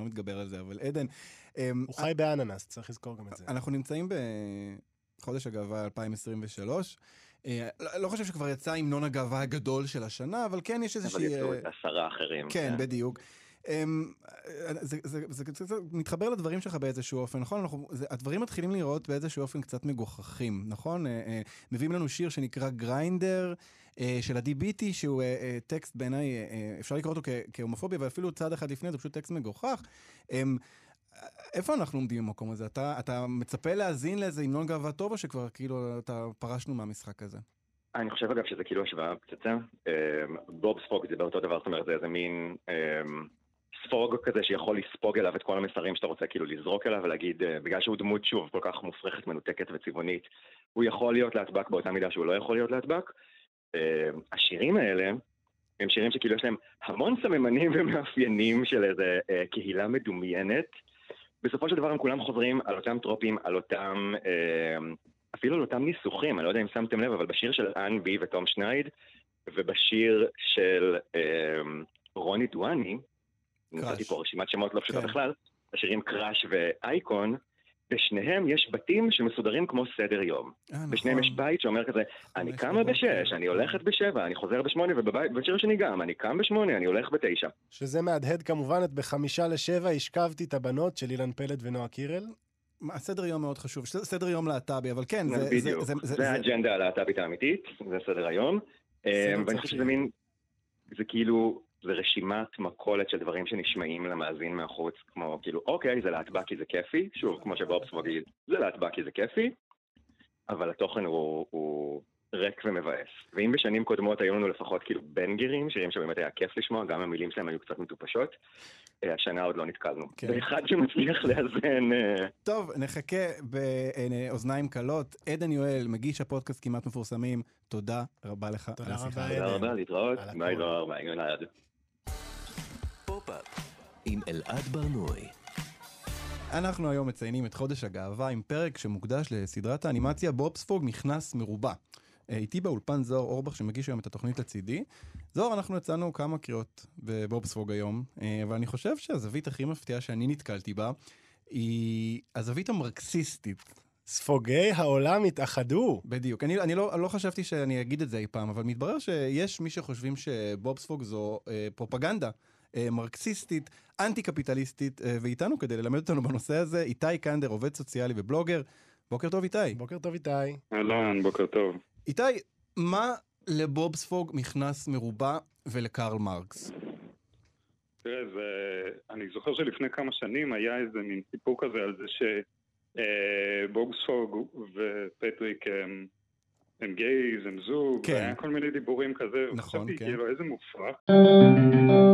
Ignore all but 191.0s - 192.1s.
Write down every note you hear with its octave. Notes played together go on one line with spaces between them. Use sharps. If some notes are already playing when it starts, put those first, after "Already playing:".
G3
G3
C3
C3
C3
G3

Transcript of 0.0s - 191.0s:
לא מתגבר על זה, אבל עדן... הוא חי באננס, צריך לזכור גם את זה. אנחנו נמצאים בחודש הגאווה 2023. אה, לא לא חושב שכבר יצא המנון הגאווה הגדול של השנה, אבל כן יש אבל איזושהי... יצאו אה, את עשרה אחרים. כן, בדיוק. אמ, זה, זה, זה, זה, מתחבר לדברים שלך באיזשהו אופן, נכון? אנחנו, זה, הדברים מתחילים להיראות באיזשהו אופן קצת מגוחכים, נכון? אה, אה, מביאים לנו שיר שנקרא גריינדר אה, של עדי ביטי, שהוא אה, אה, טקסט בעיניי, אפשר לקרוא אותו כהומופובי, אבל אפילו צעד אחד לפני זה פשוט טקסט מגוחך. איפה אנחנו עומדים במקום הזה? אתה, אתה מצפה להאזין לאיזה המנון גאווה טוב, או שכבר כאילו אתה פרשנו מהמשחק הזה? אני חושב אגב שזה כאילו השוואה פצצה. אמ, בוב ספוג זה באותו דבר, זאת אומרת זה איזה מין אמ, ספוג כזה שיכול לספוג אליו את כל המסרים שאתה רוצה כאילו לזרוק אליו ולהגיד, אה, בגלל שהוא דמות שוב כל כך מופרכת, מנותקת וצבעונית, הוא יכול להיות להטבק באותה מידה שהוא לא יכול להיות להטבק. אמ, השירים האלה הם שירים שכאילו יש להם המון סממנים ומאפיינים של איזה אה, קהילה מדומיינת. בסופו של דבר הם כולם חוזרים על אותם טרופים, על אותם, אה, אפילו על אותם ניסוחים, אני לא יודע אם שמתם לב, אבל בשיר של אן בי ותום שנייד, ובשיר של אה, רוני דואני, נתתי פה רשימת שמות לא פשוטה בכלל, השירים קראש ואייקון, בשניהם יש בתים שמסודרים כמו סדר יום. בשניהם יש בית שאומר כזה, אני קמה בשש, אני הולכת בשבע, אני חוזר בשמונה, ובשיר השני גם, אני קם בשמונה, אני הולך בתשע. שזה מהדהד כמובן את בחמישה לשבע השכבתי את הבנות של אילן פלד ונועה קירל. סדר יום מאוד חשוב, סדר יום להט"בי, אבל כן, זה... בדיוק, זה, זה, זה האג'נדה הלהט"בית האמיתית, זה סדר היום. אה, ואני חושב שזה מין, זה כאילו, זה רשימת מכולת של דברים שנשמעים למאזין מהחוץ, כמו כאילו, אוקיי, זה להטבע כי זה כיפי, שוב, כמו שבובספוג יגיד, זה להטבע כי זה כיפי, אבל התוכן הוא, הוא ריק ומבאס. ואם בשנים קודמות היו לנו לפחות כאילו בנגרים, שירים שבאמת היה כיף לשמוע, גם המילים שלהם היו קצת מטופשות, אה, השנה עוד לא נתקלנו. כן. באחד שמצליח לאזן... אה, טוב, נחכה באוזניים קלות. עדן יואל, מגיש הפודקאסט כמעט מפורסמים, תודה רבה לך על השיחה. תודה רבה, להתראות, ביי דואר, ביי גלעד. עם אלעד ברנועי. אנחנו היום מציינים את חודש הגאווה עם פרק שמוקדש לסדרת האנימציה בובספוג מכנס מרובע. אה, איתי באולפן זוהר אורבך שמגיש היום את התוכנית לצידי. זוהר, אנחנו יצאנו כמה קריאות בבובספוג היום, אה, אבל אני חושב שהזווית הכי מפתיעה שאני נתקלתי בה היא הזווית המרקסיסטית. ספוגי העולם התאחדו. בדיוק. אני, אני לא, לא חשבתי שאני אגיד את זה אי פעם, אבל מתברר שיש מי שחושבים שבובספוג זו אה, פרופגנדה. אה, מרקסיסטית, אנטי-קפיטליסטית, אה, ואיתנו כדי ללמד אותנו בנושא הזה, איתי קנדר, עובד סוציאלי ובלוגר. בוקר טוב, איתי. בוקר טוב, איתי. אהלן, בוקר טוב. איתי, מה לבובספוג מכנס מרובע ולקרל מרקס? תראה, זה... אני זוכר שלפני כמה שנים היה איזה מין סיפור כזה על זה שבובספוג ופטריק הם, הם גייז, הם זוג, כן. והיה כל מיני דיבורים כזה. נכון, וחשבתי, כן. כאילו, איזה מופרך